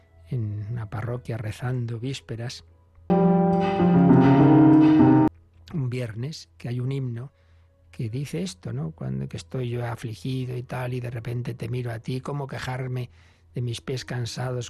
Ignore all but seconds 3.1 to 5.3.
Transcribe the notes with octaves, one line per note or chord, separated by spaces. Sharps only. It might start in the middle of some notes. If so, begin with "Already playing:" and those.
Already playing: F3 G3
F3
C#3
C3
C#3
D#3
C3